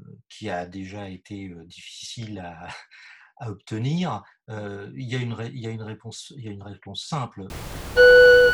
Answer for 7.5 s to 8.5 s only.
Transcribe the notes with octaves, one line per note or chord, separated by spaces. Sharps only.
B4 F#6